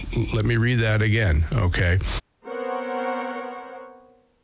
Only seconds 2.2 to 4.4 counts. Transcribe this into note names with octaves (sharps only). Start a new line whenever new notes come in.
B3 C4 A#4 C5 C#5 F#5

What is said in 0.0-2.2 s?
let me read that again. Okay,